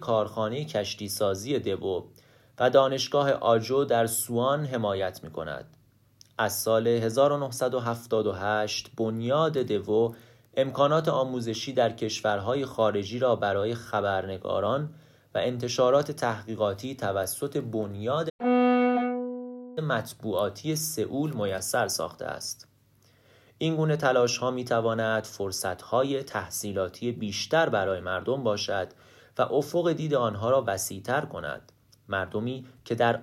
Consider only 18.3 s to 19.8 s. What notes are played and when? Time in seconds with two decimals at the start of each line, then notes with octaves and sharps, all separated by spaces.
18.42 B3